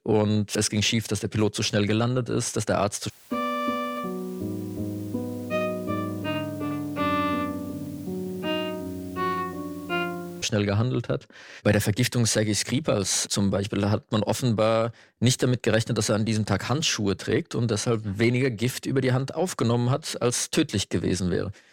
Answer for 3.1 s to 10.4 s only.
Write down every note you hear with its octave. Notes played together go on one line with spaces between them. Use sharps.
B3 D5
B3
F#3
G#2
G#2
B3
F#3 D#5
G#2 D5
D3 D#4
D3 D4
F#2 D4
B3
D3
F#3
F#3 D#4
F#2
F3 F#4
D4
F3 F4